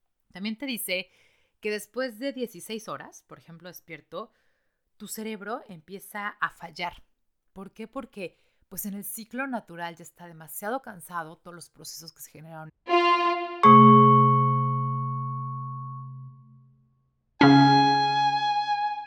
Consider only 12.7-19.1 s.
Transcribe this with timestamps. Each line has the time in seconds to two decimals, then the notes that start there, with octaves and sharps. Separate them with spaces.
12.89 F4
13.63 C3 A3 G#4 C#6
17.41 C#3 C#4 G#5